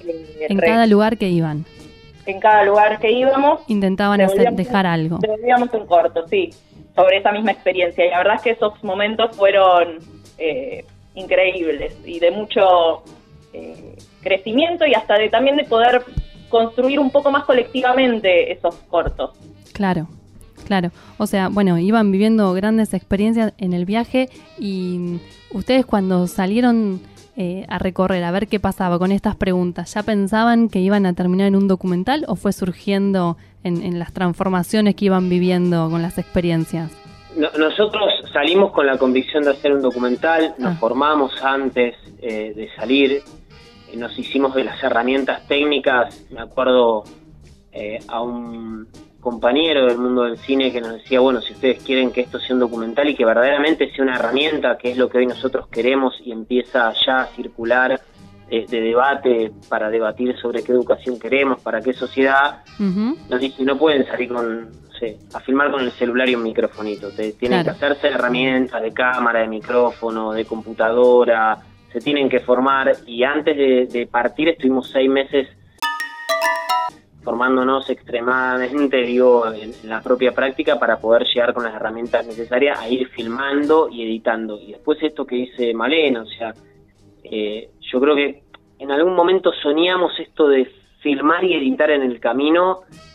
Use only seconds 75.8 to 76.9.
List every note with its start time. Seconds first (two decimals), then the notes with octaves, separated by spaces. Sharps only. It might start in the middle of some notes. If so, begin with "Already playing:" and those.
75.82 A#5 D#6 A6 F#7
76.00 A#6
76.29 E5 D6 A#6 B6
76.42 A#5 B5 A6 B6
76.56 A#6
76.69 F#5 B5 E6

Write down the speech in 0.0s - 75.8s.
Eh, en cada lugar que iban. En cada lugar que íbamos. Intentaban hacer, dejar algo. Devolvíamos un corto, sí, sobre esa misma experiencia. Y la verdad es que esos momentos fueron increíbles y de mucho eh, crecimiento y hasta de también de poder construir un poco más colectivamente esos cortos. Claro, claro. O sea, bueno, iban viviendo grandes experiencias en el viaje y ustedes cuando salieron eh, a recorrer, a ver qué pasaba con estas preguntas, ¿ya pensaban que iban a terminar en un documental o fue surgiendo en, las transformaciones que iban viviendo con las experiencias? nosotros salimos con la convicción de hacer un documental, nos ah. formamos antes eh, de salir, nos hicimos de las herramientas técnicas, me acuerdo eh, a un compañero del mundo del cine que nos decía, bueno, si ustedes quieren que esto sea un documental y que verdaderamente sea una herramienta, que es lo que hoy nosotros queremos y empieza ya a circular de, debate para debatir sobre qué educación queremos, para qué sociedad, nos dice, no pueden salir con, a filmar con el celular y un microfonito, te, tienen que hacerse herramientas de cámara, de micrófono, de computadora, tienen que formar y antes de, partir estuvimos seis meses